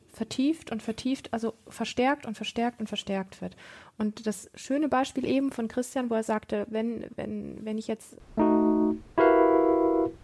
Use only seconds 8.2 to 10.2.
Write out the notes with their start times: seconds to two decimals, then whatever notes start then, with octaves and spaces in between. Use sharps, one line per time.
8.37 A3 D#4 F#4
9.18 E4 F#4 G4 A#4 B4 F5